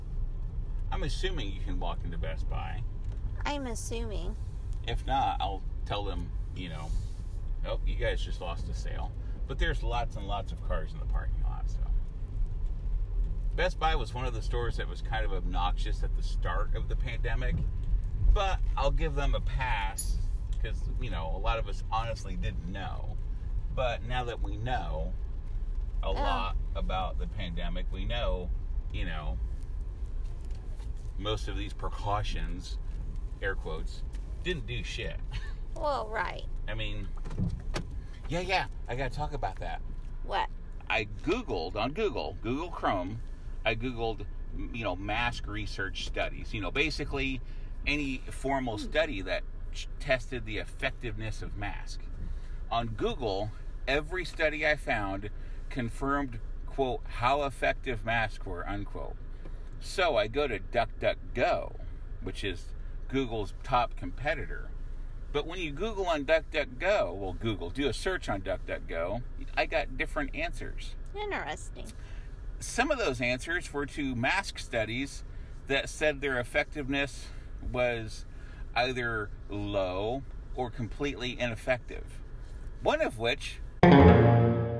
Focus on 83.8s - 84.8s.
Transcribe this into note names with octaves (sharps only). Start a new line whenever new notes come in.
F3
C#3
F2
A#2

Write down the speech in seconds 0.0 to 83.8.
I'm assuming you can walk into Best Buy. I'm assuming. If not, I'll tell them, you know, oh, you guys just lost a sale. But there's lots and lots of cars in the parking lot, so. Best Buy was one of the stores that was kind of obnoxious at the start of the pandemic, but I'll give them a pass because, you know, a lot of us honestly didn't know. But now that we know a oh. lot about the pandemic, we know, you know, most of these precautions, air quotes, didn't do shit. Well, right. I mean, yeah, yeah, I got to talk about that. What? I Googled on Google, Google Chrome, I Googled, you know, mask research studies. You know, basically any formal hmm. study that tested the effectiveness of mask. On Google, every study I found confirmed, quote, how effective masks were, unquote. So I go to DuckDuckGo, which is Google's top competitor. But when you Google on DuckDuckGo, well, Google, do a search on DuckDuckGo, I got different answers. Interesting. Some of those answers were to mask studies that said their effectiveness was either low or completely ineffective. One of which